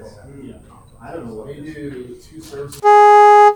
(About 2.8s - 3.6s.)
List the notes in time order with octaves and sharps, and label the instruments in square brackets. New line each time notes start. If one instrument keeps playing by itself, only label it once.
[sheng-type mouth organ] G#4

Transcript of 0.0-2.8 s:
I don't know what. They do two services.